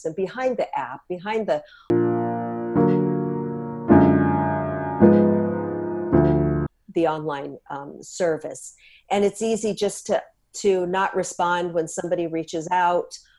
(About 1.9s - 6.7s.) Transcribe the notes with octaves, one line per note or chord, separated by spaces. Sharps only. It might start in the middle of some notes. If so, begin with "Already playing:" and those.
Already playing: A#2 F3 A#3 D4
D3 F#3 A#3
F#2 D3 G#3 D4 F4
G#2 F3 G#3 B3
D2 D3 F3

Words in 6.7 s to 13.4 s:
the online um, service. And it's easy just to, to not respond when somebody reaches out